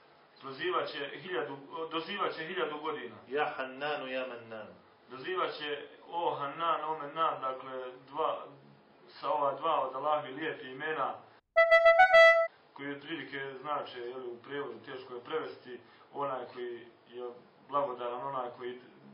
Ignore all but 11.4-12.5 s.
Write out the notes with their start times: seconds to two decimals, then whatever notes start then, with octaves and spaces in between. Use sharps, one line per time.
11.57 E5
11.71 E5
11.85 E5
11.99 F#5
12.13 E5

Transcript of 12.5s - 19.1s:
koji otprilike znače, jel, u prijevodu teško je prevesti, onaj koji je blagodaran, onaj koji,